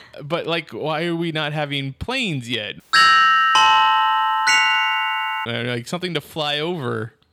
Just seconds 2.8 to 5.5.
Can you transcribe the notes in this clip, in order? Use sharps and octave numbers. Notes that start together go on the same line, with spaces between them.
E6 G6 G#6 A#6 F7 F#7
A5 C6 F#7
F#6 B6 C#7 F7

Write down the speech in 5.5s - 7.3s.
Or, Like something to fly over.